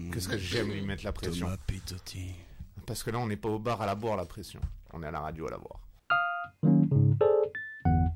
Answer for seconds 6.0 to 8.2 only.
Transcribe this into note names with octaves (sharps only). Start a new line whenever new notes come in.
F5 D#6 F6
D#3 F#3 A#3 C#4
G#2 C#3
G#4 A4 C5 D5
A6
G1 E2 F#5